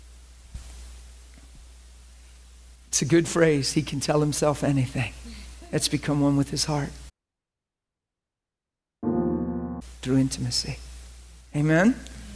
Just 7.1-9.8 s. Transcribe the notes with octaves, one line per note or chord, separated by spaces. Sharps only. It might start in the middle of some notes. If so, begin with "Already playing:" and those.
D#2 B2 D#3 F3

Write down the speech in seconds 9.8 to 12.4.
through intimacy. Amen?